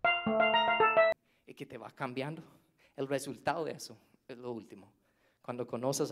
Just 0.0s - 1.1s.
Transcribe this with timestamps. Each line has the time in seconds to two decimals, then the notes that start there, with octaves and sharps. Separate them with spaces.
0.05 F5
0.27 A3
0.40 F5
0.54 A#5
0.68 F5
0.80 A4
0.97 E5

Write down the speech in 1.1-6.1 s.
y que te va cambiando. El resultado de eso es lo último. Cuando conoces